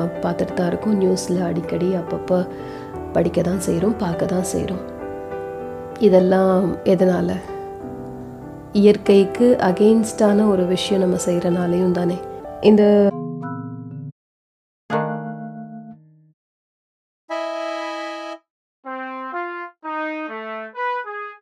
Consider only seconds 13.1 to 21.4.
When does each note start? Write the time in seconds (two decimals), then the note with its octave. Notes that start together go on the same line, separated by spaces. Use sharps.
13.11 C#3 E3 B3 G#4 F5 C6
13.41 A#2 C4 F5 B5 E6 F#6
13.91 D3
14.90 D#3 A3 D4 G#4 F5 F#6
17.30 E4 D#5 E5 G#5 B5
18.85 C4
19.32 F4
19.84 D#4
20.29 A3
20.75 B4
21.05 G#4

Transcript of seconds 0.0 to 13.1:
பார்த்துட்டு தான் இருக்கோம். நியூஸில் அடிக்கடி அப்பப்போ படிக்க தான் செய்கிறோம் பார்க்க தான் செய்கிறோம் இதெல்லாம் எதனால்? இயற்கைக்கு அகெயின்ஸ்டான ஒரு விஷயம் நம்ம செய்கிறனாலையும் தானே. இந்த